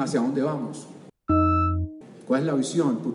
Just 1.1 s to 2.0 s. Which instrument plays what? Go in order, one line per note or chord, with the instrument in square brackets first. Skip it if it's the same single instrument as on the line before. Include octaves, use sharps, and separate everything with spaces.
[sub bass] F2 [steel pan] D#4 [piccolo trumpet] E6